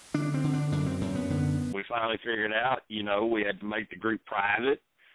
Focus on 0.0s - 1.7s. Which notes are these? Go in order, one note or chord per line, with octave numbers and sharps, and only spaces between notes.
D3 D4
C4
D3
D4
F#2 D4
C4
F#2 C4
B3
D3 B3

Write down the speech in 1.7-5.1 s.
We finally figured out, you know, we had to make the group private.